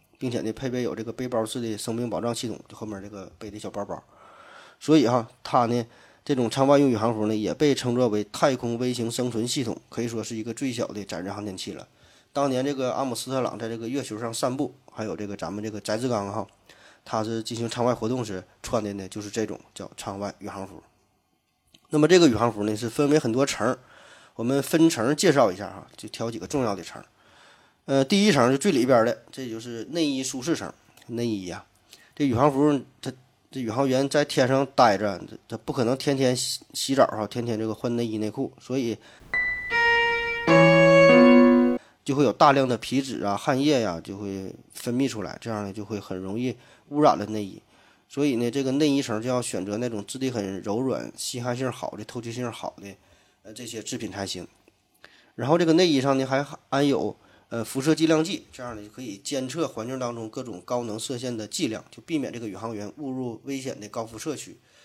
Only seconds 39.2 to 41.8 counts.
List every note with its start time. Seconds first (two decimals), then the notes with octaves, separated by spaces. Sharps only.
39.34 B6
39.71 A#4
40.47 E3 C#5
41.09 B3 F4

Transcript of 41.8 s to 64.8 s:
就会有大量的皮脂啊、汗液呀，就会分泌出来，这样呢就会很容易污染了内衣。所以呢，这个内衣层就要选择那种质地很柔软、吸汗性好的、透气性好的呃这些制品才行。然后这个内衣上呢还含有。呃，辐射剂量计，这样呢就可以监测环境当中各种高能射线的剂量，就避免这个宇航员误入危险的高辐射区。